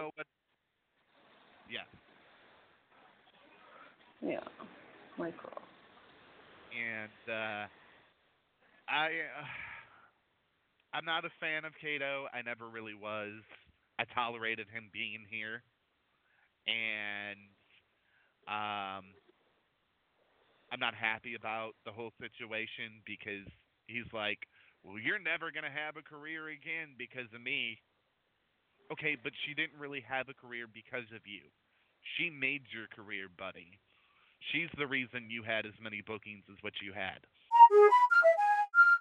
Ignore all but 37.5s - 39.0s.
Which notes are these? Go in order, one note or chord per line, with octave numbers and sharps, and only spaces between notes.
A#5
G#4
B5
F6
E5
G#5
F6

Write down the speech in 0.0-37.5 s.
know what. Yeah, Yeah. Girl. and uh, I uh, I'm not a fan of Cato. I never really was. I tolerated him being here, and um, I'm not happy about the whole situation because he's like, "Well, you're never gonna have a career again because of me." Okay, but she didn't really have a career because of you. She made your career, buddy. She's the reason you had as many bookings as what you had,